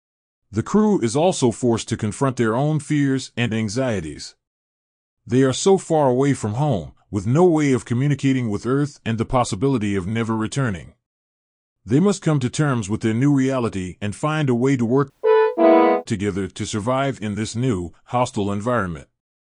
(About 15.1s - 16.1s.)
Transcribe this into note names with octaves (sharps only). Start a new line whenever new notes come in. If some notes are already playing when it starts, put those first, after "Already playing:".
A4 B4
G#3 A#3 B3 E4